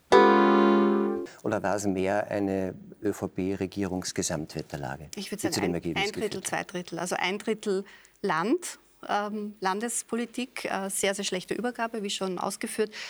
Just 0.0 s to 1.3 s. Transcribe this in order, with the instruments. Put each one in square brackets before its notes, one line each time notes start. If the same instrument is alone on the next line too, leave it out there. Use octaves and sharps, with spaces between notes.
[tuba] G#3 [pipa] B3 [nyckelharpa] C#4 F4 [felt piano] G4 A4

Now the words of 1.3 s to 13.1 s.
oder war es mehr eine ÖVP-Regierungsgesamtwetterlage? Ich würde sagen, ein, ein Drittel, zwei Drittel. Also ein Drittel Land ähm, Landespolitik, äh, sehr, sehr schlechte Übergabe, wie schon ausgeführt,